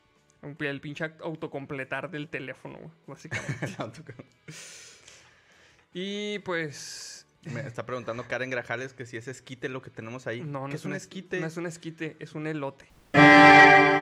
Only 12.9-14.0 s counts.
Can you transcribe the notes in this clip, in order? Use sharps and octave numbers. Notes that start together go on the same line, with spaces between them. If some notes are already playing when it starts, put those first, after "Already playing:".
D3 G4